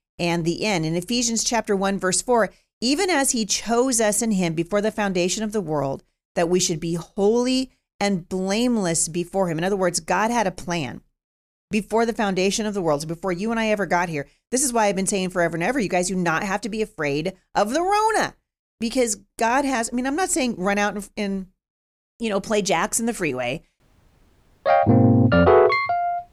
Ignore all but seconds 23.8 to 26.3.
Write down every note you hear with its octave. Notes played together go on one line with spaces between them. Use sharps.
C#5 D#5 F5 G5
G#2 B2 A#3 C4
F2 D5 F6
F#4 G#4 A4 B4 E5
C#6 C7
F5